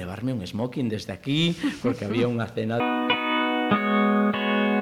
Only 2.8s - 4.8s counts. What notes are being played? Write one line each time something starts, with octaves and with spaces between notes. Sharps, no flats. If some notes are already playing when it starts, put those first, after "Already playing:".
Already playing: B3 D#4 F#4 B4
B3 D#4 F#4 B4
G#3 B3 F#4 C#5
G#3 B3 F#4 C#5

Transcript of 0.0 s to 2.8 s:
levarme un smoking desde aquí, porque había unha cena